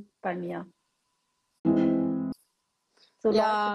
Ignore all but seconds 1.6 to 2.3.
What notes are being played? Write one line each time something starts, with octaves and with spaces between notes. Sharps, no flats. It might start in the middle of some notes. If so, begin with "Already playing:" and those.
E3 G#3 C4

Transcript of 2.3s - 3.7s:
So ja.